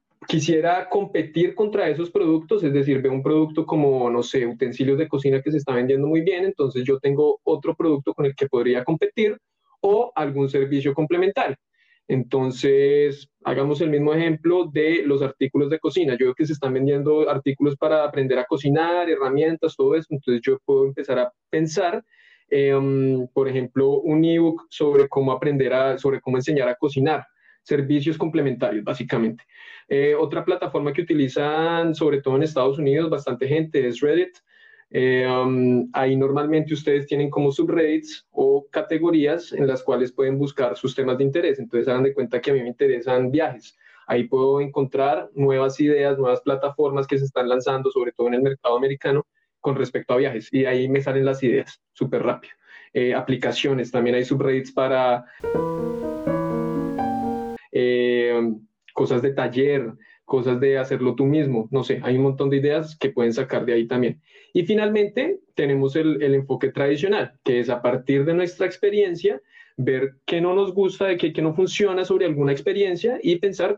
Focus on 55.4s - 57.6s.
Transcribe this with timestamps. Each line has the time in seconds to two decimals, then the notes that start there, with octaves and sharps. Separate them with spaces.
55.44 A#4
55.54 E3 B4
55.78 A#3
56.03 D#4
56.27 E3 C#5
56.50 A#3
56.75 C#4
56.98 A#2 G5
57.23 A#3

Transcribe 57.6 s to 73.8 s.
eh, cosas de taller, cosas de hacerlo tú mismo, no sé, hay un montón de ideas que pueden sacar de ahí también. Y finalmente tenemos el, el enfoque tradicional, que es a partir de nuestra experiencia, ver qué no nos gusta, de qué, qué no funciona sobre alguna experiencia y pensar